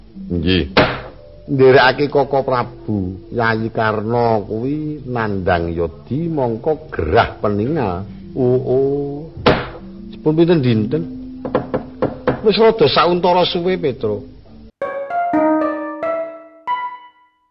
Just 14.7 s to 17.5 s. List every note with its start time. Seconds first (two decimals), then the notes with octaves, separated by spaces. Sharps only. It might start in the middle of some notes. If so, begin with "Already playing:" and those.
14.82 C#5
15.10 F5
15.33 D#4
15.61 D5
16.03 E5
16.67 B5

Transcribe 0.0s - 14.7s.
Nggih. Nderekake Koko Prabu Yayi Karna kuwi nandang yodi mongko gerah peningal. Oh, oh. Sepun pinten dinten? Wis rada sauntara suwe Petro.